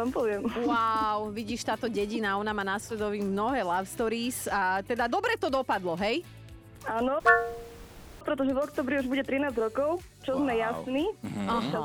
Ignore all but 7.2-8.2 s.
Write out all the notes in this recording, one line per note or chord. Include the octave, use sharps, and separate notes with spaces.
A#4 F5 C#6 F6 F#6 A6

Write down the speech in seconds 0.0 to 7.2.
vám poviem. Wow, vidíš táto dedina, ona má následový mnohé love stories a teda dobre to dopadlo, hej? Áno,